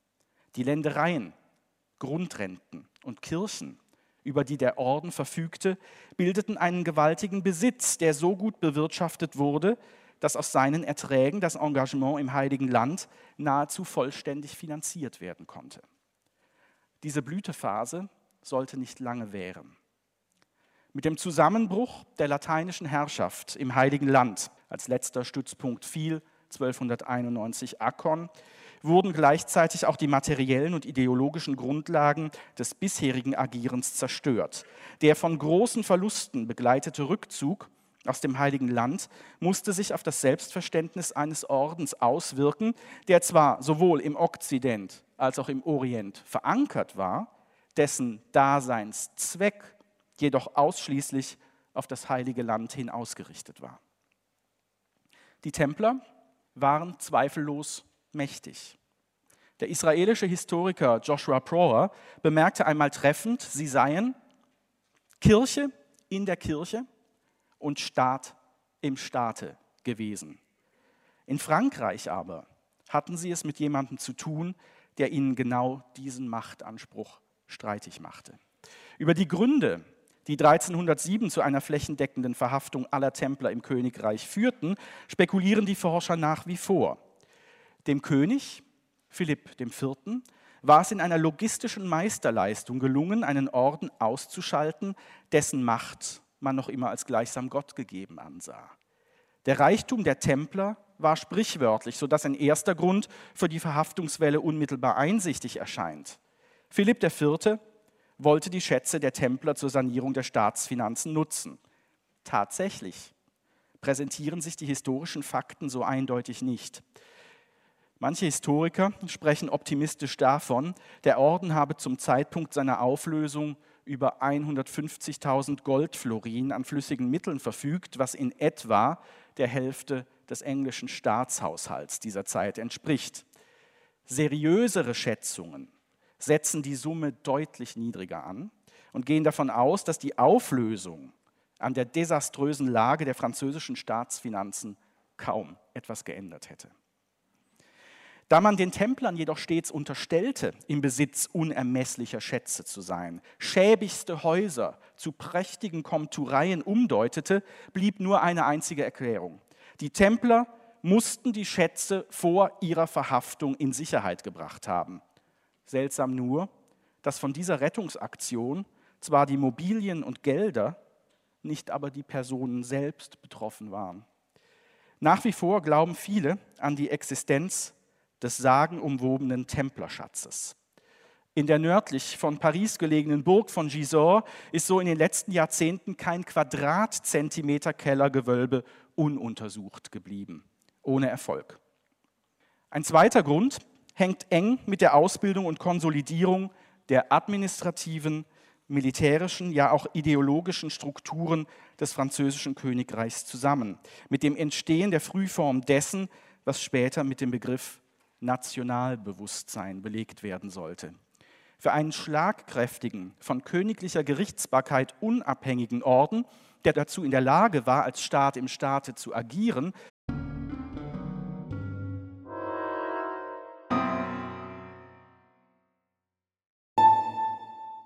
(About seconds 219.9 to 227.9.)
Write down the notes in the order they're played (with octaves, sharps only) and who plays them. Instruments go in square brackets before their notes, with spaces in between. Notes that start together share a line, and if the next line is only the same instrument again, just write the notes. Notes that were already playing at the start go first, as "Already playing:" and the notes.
[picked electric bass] D#1 D3 A#3 C#4
D2 C4 D4
F#1 D3
D3 D#3 F#3 B3
G2 C#4
[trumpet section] D#4 E4 F#4 A#4 C5 C#5
[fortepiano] F#2 B2 C4 E4 D#6
[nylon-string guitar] A5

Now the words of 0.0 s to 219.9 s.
Die Ländereien, Grundrenten und Kirchen, über die der Orden verfügte, bildeten einen gewaltigen Besitz, der so gut bewirtschaftet wurde, dass aus seinen Erträgen das Engagement im Heiligen Land nahezu vollständig finanziert werden konnte. Diese Blütephase sollte nicht lange währen. Mit dem Zusammenbruch der lateinischen Herrschaft im Heiligen Land als letzter Stützpunkt fiel 1291 Akkon, wurden gleichzeitig auch die materiellen und ideologischen Grundlagen des bisherigen Agierens zerstört. Der von großen Verlusten begleitete Rückzug aus dem Heiligen Land musste sich auf das Selbstverständnis eines Ordens auswirken, der zwar sowohl im Okzident als auch im Orient verankert war, dessen Daseinszweck jedoch ausschließlich auf das Heilige Land hin ausgerichtet war. Die Templer waren zweifellos mächtig. Der israelische Historiker Joshua Prower bemerkte einmal treffend, sie seien Kirche in der Kirche und Staat im Staate gewesen. In Frankreich aber hatten sie es mit jemandem zu tun, der ihnen genau diesen Machtanspruch streitig machte. Über die Gründe, die 1307 zu einer flächendeckenden Verhaftung aller Templer im Königreich führten, spekulieren die Forscher nach wie vor. Dem König, Philipp IV., war es in einer logistischen Meisterleistung gelungen, einen Orden auszuschalten, dessen Macht man noch immer als gleichsam Gott gegeben ansah. Der Reichtum der Templer war sprichwörtlich, sodass ein erster Grund für die Verhaftungswelle unmittelbar einsichtig erscheint. Philipp IV. wollte die Schätze der Templer zur Sanierung der Staatsfinanzen nutzen. Tatsächlich präsentieren sich die historischen Fakten so eindeutig nicht. Manche Historiker sprechen optimistisch davon, der Orden habe zum Zeitpunkt seiner Auflösung über 150.000 Goldflorin an flüssigen Mitteln verfügt, was in etwa der Hälfte des englischen Staatshaushalts dieser Zeit entspricht. Seriösere Schätzungen setzen die Summe deutlich niedriger an und gehen davon aus, dass die Auflösung an der desaströsen Lage der französischen Staatsfinanzen kaum etwas geändert hätte. Da man den Templern jedoch stets unterstellte, im Besitz unermesslicher Schätze zu sein, schäbigste Häuser zu prächtigen Komtureien umdeutete, blieb nur eine einzige Erklärung. Die Templer mussten die Schätze vor ihrer Verhaftung in Sicherheit gebracht haben. Seltsam nur, dass von dieser Rettungsaktion zwar die Mobilien und Gelder, nicht aber die Personen selbst betroffen waren. Nach wie vor glauben viele an die Existenz des sagenumwobenen Templerschatzes. In der nördlich von Paris gelegenen Burg von Gisors ist so in den letzten Jahrzehnten kein Quadratzentimeter Kellergewölbe ununtersucht geblieben, ohne Erfolg. Ein zweiter Grund hängt eng mit der Ausbildung und Konsolidierung der administrativen, militärischen, ja auch ideologischen Strukturen des französischen Königreichs zusammen, mit dem Entstehen der Frühform dessen, was später mit dem Begriff Nationalbewusstsein belegt werden sollte. Für einen schlagkräftigen, von königlicher Gerichtsbarkeit unabhängigen Orden, der dazu in der Lage war, als Staat im Staate zu agieren,